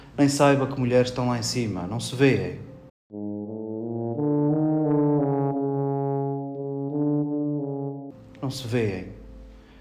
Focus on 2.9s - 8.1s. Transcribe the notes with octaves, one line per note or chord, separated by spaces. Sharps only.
G#2
A2
A#2
D3
D#3
D3
C#3
C#3
C#3
D3
D3
C#3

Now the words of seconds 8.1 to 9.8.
Não se veem.